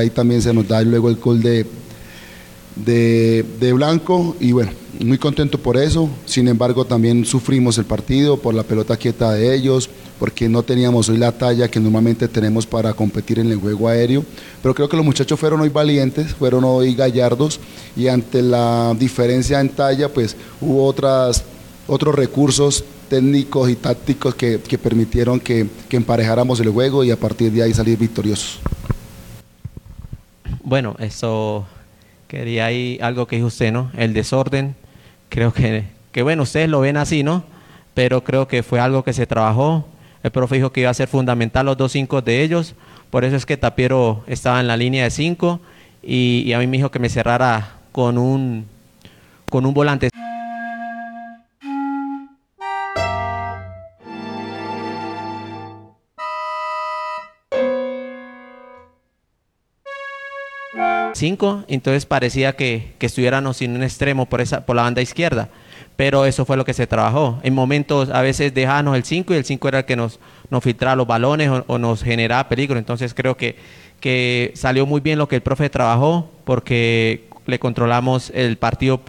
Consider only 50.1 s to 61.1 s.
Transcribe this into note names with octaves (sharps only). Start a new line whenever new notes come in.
A#3
C#4
G4 G5 A#5
C2 F#2 A#3 E5 C7
G#2 E3 A#3 G4 A5
D#5 B5 E6
B3 C5 C#5
C#5
A3 F4 F#5 G5 C#7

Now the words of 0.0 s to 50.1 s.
ahí también se nos da luego el gol de, de, de Blanco. Y bueno, muy contento por eso. Sin embargo, también sufrimos el partido por la pelota quieta de ellos, porque no teníamos hoy la talla que normalmente tenemos para competir en el juego aéreo. Pero creo que los muchachos fueron hoy valientes, fueron hoy gallardos y ante la diferencia en talla, pues hubo otras, otros recursos técnicos y tácticos que, permitieron que, que emparejáramos el juego y a partir de ahí salir victoriosos. Bueno, eso quería ahí algo que dijo usted, ¿no? El desorden creo que, que bueno, ustedes lo ven así, ¿no? Pero creo que fue algo que se trabajó. El profe dijo que iba a ser fundamental los dos cinco de ellos. Por eso es que Tapiero estaba en la línea de cinco y, a mí me dijo que me cerrara con un, con un volante